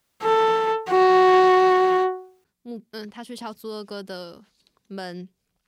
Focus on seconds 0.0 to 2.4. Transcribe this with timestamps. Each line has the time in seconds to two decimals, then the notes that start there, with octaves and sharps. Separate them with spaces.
0.23 A4
0.90 F#4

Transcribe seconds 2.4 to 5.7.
木，嗯，他去敲猪二哥的门，